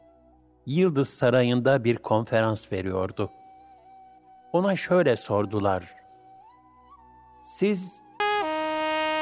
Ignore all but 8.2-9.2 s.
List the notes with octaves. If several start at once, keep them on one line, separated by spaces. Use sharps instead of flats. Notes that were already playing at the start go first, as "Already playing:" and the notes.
Already playing: G#4
D#4